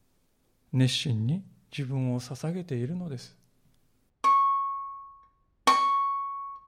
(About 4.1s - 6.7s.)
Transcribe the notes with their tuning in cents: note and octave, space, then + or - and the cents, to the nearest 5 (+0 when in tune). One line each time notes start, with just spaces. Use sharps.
C#6 -10
C#6 +0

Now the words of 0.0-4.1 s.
熱心に自分を捧げているのです。